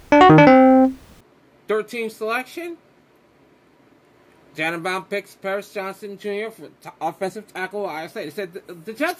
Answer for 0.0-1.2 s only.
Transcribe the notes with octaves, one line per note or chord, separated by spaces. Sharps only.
D4
F#4
D#3
D4
C4